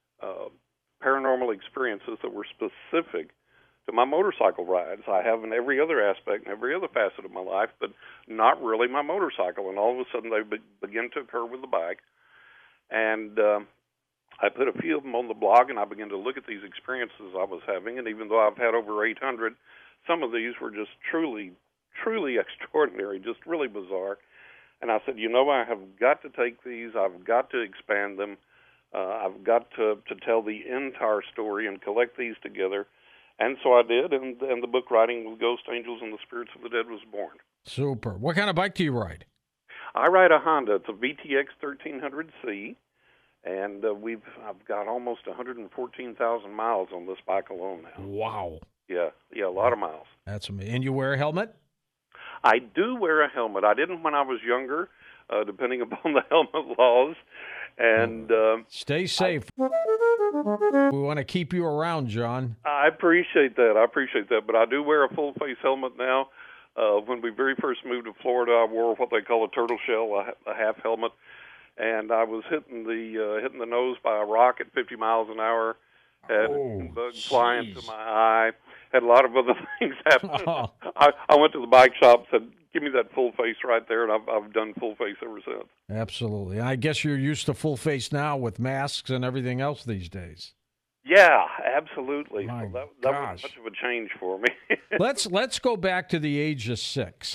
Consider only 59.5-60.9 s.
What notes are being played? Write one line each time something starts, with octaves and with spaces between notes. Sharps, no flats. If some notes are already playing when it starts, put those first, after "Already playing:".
C4
E5
A4
A#4
G#4
D4
G#3
G#4
C#4